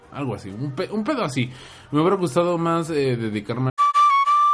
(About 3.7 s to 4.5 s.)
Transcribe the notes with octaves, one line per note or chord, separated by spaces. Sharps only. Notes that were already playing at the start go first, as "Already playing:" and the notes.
D6
D6
C#6
D6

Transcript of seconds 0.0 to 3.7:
Algo así, un, pe- un pedo así. Me hubiera gustado más eh, dedicarme